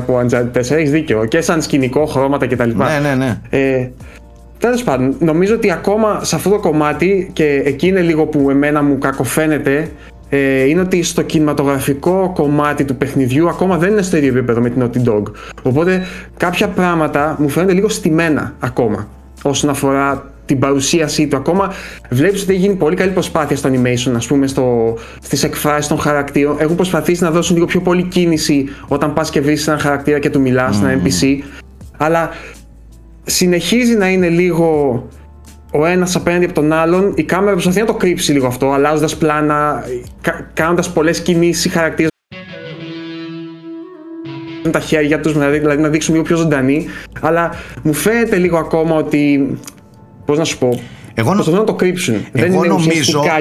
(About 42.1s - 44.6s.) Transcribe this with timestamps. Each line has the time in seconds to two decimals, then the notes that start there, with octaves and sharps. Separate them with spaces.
42.32 F#3 C#5
42.49 E3
42.54 B4
42.65 D#3
42.75 E3 E4
43.61 E4
43.83 F#4
43.95 D#4
44.04 E4
44.26 C#3
44.48 E3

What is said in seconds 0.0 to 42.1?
από Uncharted 4, έχεις δίκιο. Και σαν σκηνικό, χρώματα κτλ. Ναι, ναι, ναι. Ε, Τέλος πάντων, νομίζω ότι ακόμα σε αυτό το κομμάτι και εκεί είναι λίγο που εμένα μου κακοφαίνεται ε, είναι ότι στο κινηματογραφικό κομμάτι του παιχνιδιού ακόμα δεν είναι στο ίδιο επίπεδο με την Naughty Dog. Οπότε κάποια πράγματα μου φαίνονται λίγο στημένα ακόμα όσον αφορά την παρουσίασή του. Ακόμα βλέπεις ότι έχει γίνει πολύ καλή προσπάθεια στο animation, ας πούμε, στο, στις εκφράσεις των χαρακτήρων. Έχουν προσπαθήσει να δώσουν λίγο πιο πολύ κίνηση όταν πας και βρεις έναν χαρακτήρα και του μιλάς, mm. ένα NPC. Αλλά συνεχίζει να είναι λίγο ο ένας απέναντι από τον άλλον, η κάμερα προσπαθεί να το κρύψει λίγο αυτό, αλλάζοντας πλάνα, κάνοντας πολλές κινήσεις χαρακτήρες